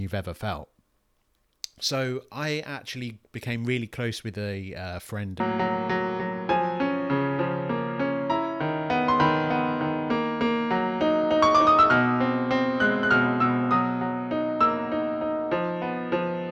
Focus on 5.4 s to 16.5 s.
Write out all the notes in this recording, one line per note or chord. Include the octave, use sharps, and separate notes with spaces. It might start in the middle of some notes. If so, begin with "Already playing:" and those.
Already playing: A2 F#3 A#3
F#3
F#3
F#3
F3 G#5
C#4
C#3
F3
A#3
C#4
E4 A#5
D#3
B3
C6
D#3 B5
B3
D#3
A#3
A#3
F#3
D#4
D#4
C#6
D6
D#4
D#6
E6
B2 F6
C4
C4
G#3 F#6
F#6
B2 F6
B2 E6
F#3 D#6
F#3
D#4
A#3 E6
D#4
D#4
F3
B3
F3